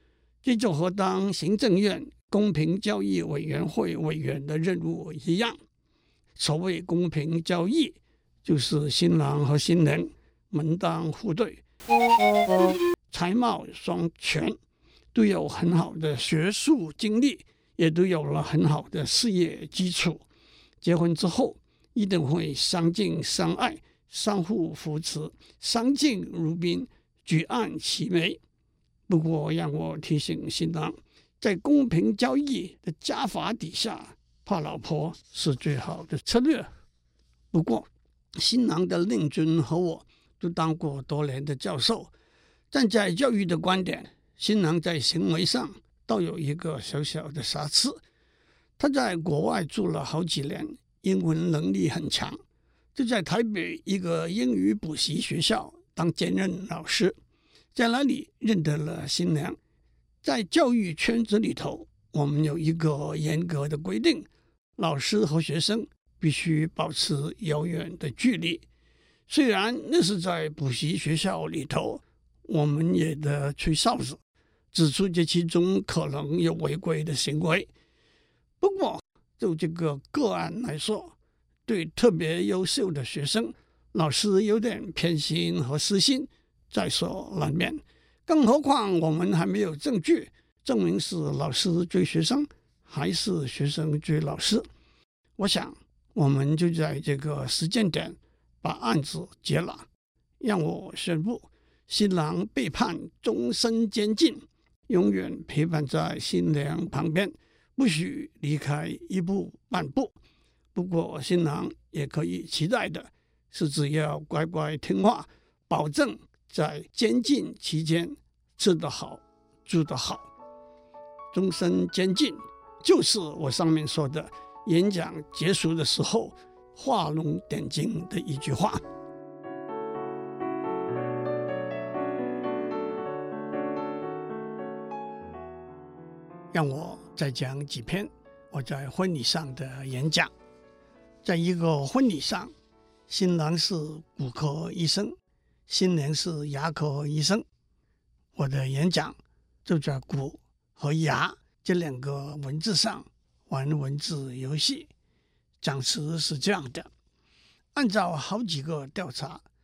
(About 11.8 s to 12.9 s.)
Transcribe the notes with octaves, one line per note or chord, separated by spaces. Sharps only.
A#3 G#5
F#5
A#5
G#3 F#5
F5
F#3 D#5
F4
D#4
F#4
F4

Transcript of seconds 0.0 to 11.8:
这就和当行政院公平交易委员会委员的任务一样。所谓公平交易，就是新郎和新娘门当户对、